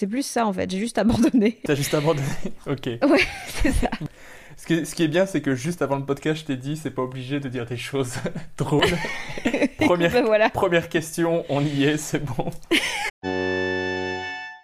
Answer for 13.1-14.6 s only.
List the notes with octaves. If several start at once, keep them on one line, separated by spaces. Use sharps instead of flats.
F#2 F#5 A5